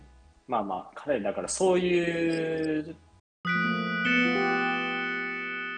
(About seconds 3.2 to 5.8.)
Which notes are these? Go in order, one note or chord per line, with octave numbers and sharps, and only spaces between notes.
F3 D#6 F#6 B6 D7
A3
A#3
B3 A6 C#7 E7 G7
B3
F4
G4
G4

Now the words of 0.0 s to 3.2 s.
まあまあ彼だからそういう、